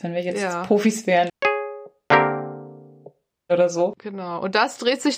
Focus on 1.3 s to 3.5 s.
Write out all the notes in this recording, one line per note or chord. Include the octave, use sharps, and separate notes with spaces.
G#4 C#5
D3 A#3 C4 G4 A#4